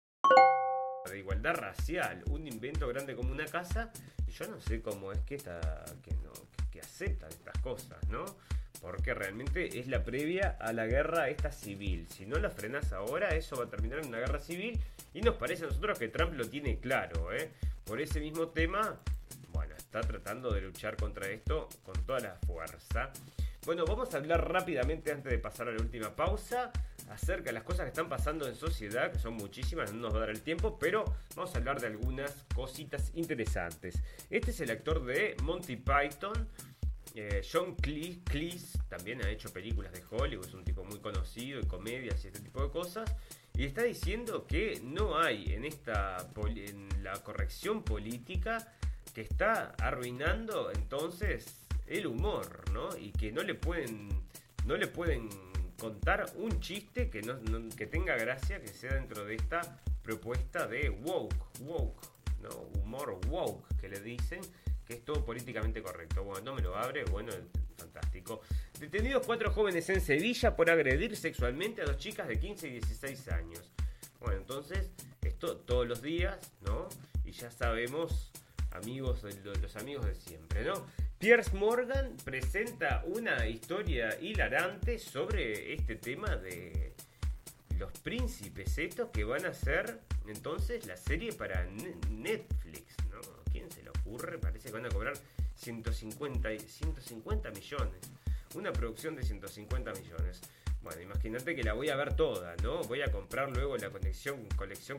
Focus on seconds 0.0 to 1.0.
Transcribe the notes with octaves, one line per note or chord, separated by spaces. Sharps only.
C#6
C5
G5